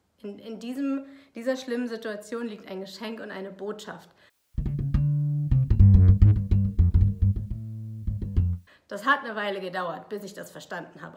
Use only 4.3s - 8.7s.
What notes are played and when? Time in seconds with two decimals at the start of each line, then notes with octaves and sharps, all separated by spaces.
4.58 D#3
4.66 D3
4.79 C#3
4.94 D3
5.51 C3
5.70 A2
5.80 G2
5.94 F#2
6.08 G2
6.22 G#2
6.36 G2
6.51 G2
6.65 F#2
6.79 F2
6.94 F2
7.01 G2
7.07 F#2
7.22 G2
7.36 G#2
7.50 A2
8.07 G#2
8.22 G2
8.36 F2